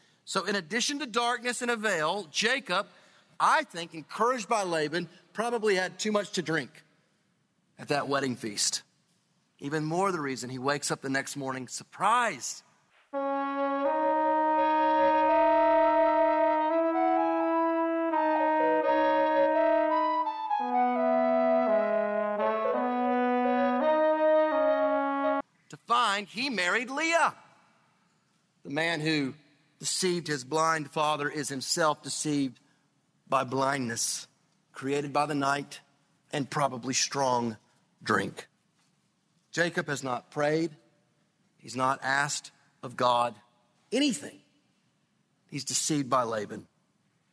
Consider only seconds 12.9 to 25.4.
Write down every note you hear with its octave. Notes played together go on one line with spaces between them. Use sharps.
C#4 C#5
D#4
C#5
E5
D#5
E4 E5
E5
F#5
G#5
B5
D#4 A5 B5
D#5
C#5
B4
D#4 C#5
E5
B5
A5
G#5
B3
F#5
E5
G#3
A3 C#5 D#5
B4
B3 C#5 D#5
B4
C#5
D#4 D#5
D#5
C#4
D#5